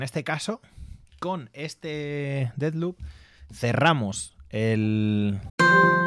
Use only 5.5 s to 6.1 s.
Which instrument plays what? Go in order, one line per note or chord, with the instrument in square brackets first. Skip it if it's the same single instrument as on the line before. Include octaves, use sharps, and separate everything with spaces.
[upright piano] F3 [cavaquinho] C5
[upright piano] G3
F3